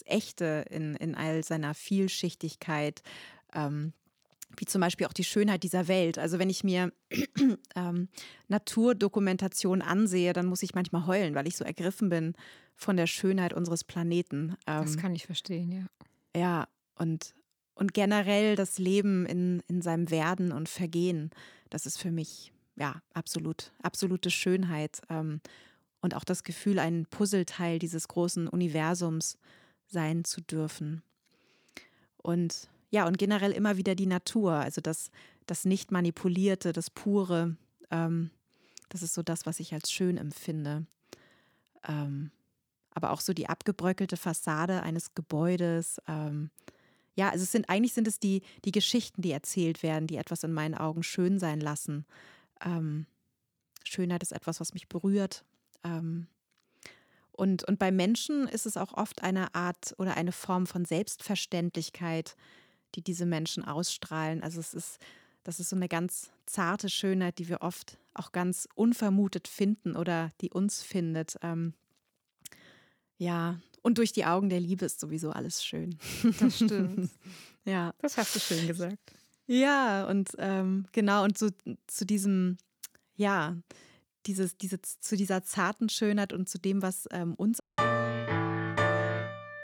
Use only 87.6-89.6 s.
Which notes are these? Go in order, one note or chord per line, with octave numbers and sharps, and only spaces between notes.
A#2 A3 D5
A2 E3 A3
A2 F3 A3 D5